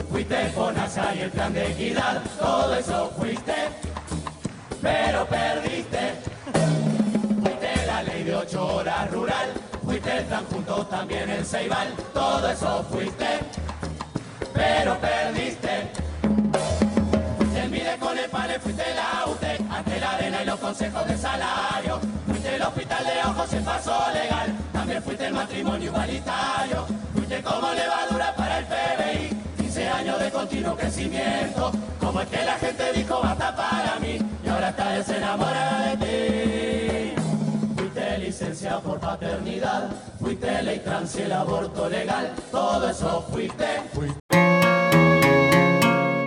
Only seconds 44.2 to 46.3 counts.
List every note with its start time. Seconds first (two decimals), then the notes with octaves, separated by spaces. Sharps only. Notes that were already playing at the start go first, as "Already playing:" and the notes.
44.32 F3 C#5
44.62 A#3
44.92 E2
45.22 C#3
45.52 F3
45.82 A#3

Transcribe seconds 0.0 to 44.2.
fuiste FONASA y el plan de equidad, todo eso fuiste, pero perdiste. Fuiste la ley de ocho horas rural, fuiste el plan juntos también el Ceibal, todo eso fuiste, pero perdiste. Fuiste el Mide con el PANE, fuiste la UTE, ante la arena y los consejos de salario, fuiste el hospital de ojos en paso legal, también fuiste el matrimonio igualitario, fuiste como levadura para el PBI, 15 años de continuo crecimiento, como es que la gente dijo basta para mí, y ahora está desenamorada de ti. Fuiste licencia por paternidad, fuiste ley trans y el aborto legal, todo eso fuiste, fuiste,